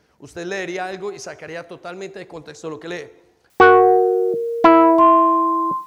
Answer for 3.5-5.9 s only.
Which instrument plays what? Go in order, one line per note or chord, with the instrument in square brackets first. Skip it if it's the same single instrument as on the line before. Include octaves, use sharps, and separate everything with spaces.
[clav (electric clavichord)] F#4 [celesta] A#4
[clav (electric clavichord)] E4
[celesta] C6